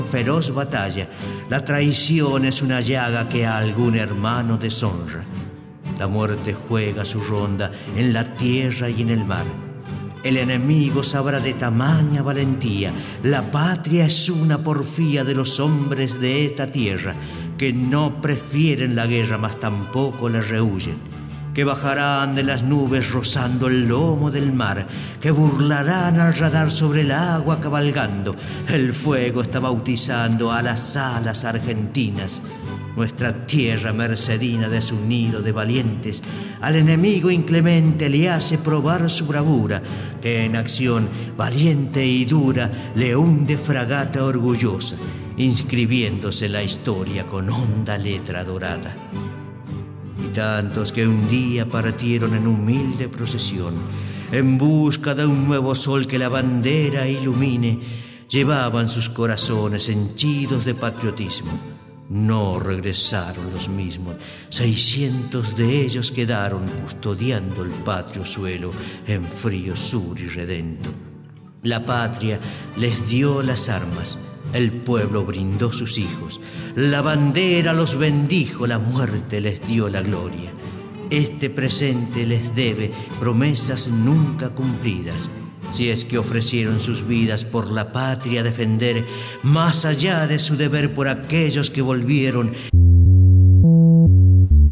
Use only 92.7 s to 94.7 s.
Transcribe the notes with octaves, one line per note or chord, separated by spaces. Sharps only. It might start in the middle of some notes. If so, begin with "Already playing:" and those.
F2
F#2
E3
F#2
D2